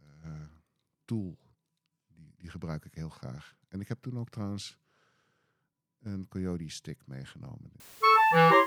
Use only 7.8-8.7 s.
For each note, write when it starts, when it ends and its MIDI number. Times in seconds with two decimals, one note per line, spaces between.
8.03 8.12 69
8.03 8.12 85
8.03 8.12 88
8.16 8.29 81
8.32 8.50 52
8.50 8.59 64
8.50 8.59 67
8.50 8.59 73
8.50 8.59 82
8.50 8.59 84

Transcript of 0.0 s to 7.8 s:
eh, tool. Die, die gebruik ik heel graag. En ik heb toen ook trouwens een coyote stick meegenomen.